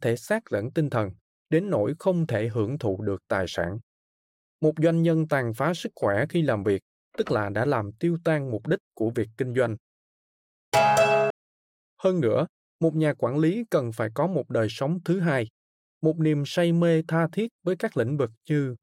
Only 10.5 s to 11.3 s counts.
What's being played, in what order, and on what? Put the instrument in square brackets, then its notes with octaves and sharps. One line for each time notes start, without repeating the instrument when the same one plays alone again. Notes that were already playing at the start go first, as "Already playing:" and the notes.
[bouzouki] C#3 G#3 E5
E5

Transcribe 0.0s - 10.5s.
thể xác lẫn tinh thần, đến nỗi không thể hưởng thụ được tài sản một doanh nhân tàn phá sức khỏe khi làm việc, tức là đã làm tiêu tan mục đích của việc kinh doanh.